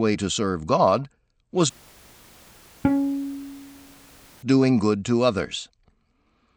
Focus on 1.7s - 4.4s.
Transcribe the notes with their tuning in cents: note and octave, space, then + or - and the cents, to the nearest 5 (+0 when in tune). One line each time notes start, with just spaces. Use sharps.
C#4 +5